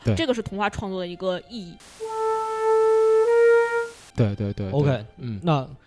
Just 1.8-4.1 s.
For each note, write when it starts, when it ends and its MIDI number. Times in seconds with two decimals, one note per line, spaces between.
2.02 3.24 69
3.25 3.84 70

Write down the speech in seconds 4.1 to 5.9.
对对对对。OK 嗯，那